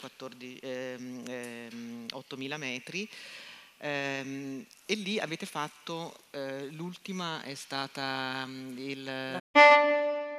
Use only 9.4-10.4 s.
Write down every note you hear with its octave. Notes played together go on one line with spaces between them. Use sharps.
D4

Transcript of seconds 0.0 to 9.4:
14, ehm, ehm, 8.000 metri ehm, e lì avete fatto, eh, l'ultima è stata mm,